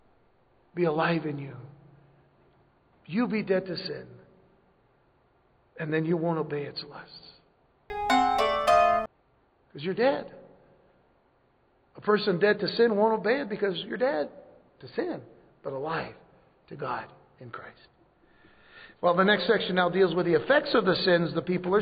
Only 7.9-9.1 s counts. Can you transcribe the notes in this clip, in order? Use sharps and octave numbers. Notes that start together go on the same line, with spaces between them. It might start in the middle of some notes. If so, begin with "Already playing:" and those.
Already playing: G#4
C4 F#5
A3 D5
F4 D#5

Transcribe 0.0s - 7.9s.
be alive in you. You be dead to sin. And then you won't obey its lusts.